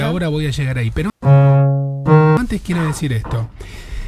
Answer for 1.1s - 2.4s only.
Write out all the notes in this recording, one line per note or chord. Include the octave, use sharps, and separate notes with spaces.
C#3
D#3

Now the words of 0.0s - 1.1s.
ahora voy a llegar ahí. Pero